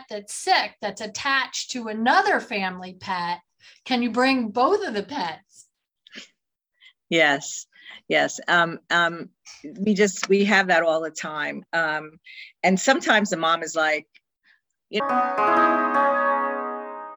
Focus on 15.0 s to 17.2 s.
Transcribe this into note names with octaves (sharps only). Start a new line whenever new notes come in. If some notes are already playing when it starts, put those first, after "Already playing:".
Already playing: C#4 D#4
B3
G#3
E4
D#4
C#4